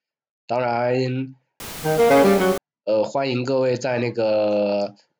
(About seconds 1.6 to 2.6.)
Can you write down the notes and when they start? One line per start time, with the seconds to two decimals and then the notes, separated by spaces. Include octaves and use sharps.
1.84 D#3
1.98 A#3
2.10 C#3
2.23 G3
2.39 F#3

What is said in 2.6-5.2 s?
呃，欢迎各位在那个